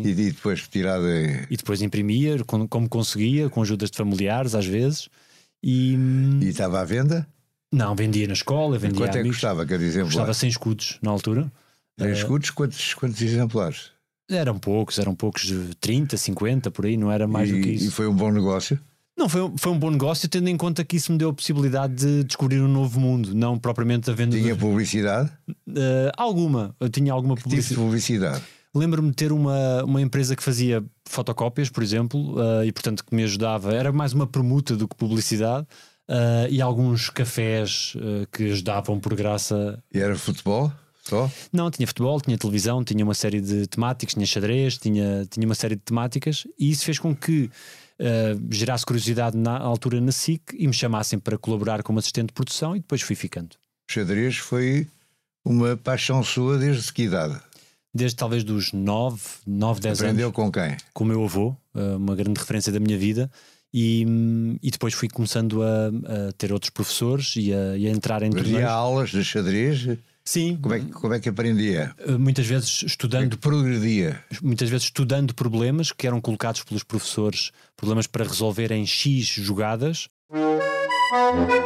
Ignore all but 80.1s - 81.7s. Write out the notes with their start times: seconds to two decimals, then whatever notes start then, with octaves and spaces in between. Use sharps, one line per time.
80.32 D#3
80.59 C#5
80.89 B5
81.12 B3
81.31 F2
81.48 B4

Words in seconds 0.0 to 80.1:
E, e depois tirado. E depois imprimia, como, como conseguia, com ajudas de familiares às vezes. E, e estava à venda? Não, vendia na escola, vendia Quanto é que custava cada exemplar? Custava 100 escudos na altura. 100 escudos? Quantos, quantos exemplares? Eram poucos, eram poucos de 30, 50, por aí, não era mais e, do que isso. E foi um bom negócio? Não, foi, foi um bom negócio, tendo em conta que isso me deu a possibilidade de descobrir um novo mundo, não propriamente a venda. Tinha de... publicidade? Uh, alguma, eu tinha alguma que publicidade. Tipo de publicidade? Lembro-me de ter uma, uma empresa que fazia fotocópias, por exemplo, uh, e portanto que me ajudava, era mais uma permuta do que publicidade. Uh, e alguns cafés que ajudavam por graça. E era futebol? Só? Não, tinha futebol, tinha televisão, tinha uma série de temáticas, tinha xadrez, tinha, tinha uma série de temáticas e isso fez com que uh, gerasse curiosidade na altura na SIC e me chamassem para colaborar como assistente de produção e depois fui ficando. O xadrez foi uma paixão sua desde que idade? Desde talvez dos 9, 9 10 Aprendeu anos. com quem? Com o meu avô, uh, uma grande referência da minha vida. E, e depois fui começando a, a ter outros professores e a, e a entrar em Fazia aulas de xadrez? Sim. Como é, que, como é que aprendia? Muitas vezes estudando. É progredia? Muitas vezes estudando problemas que eram colocados pelos professores, problemas para resolver em X jogadas,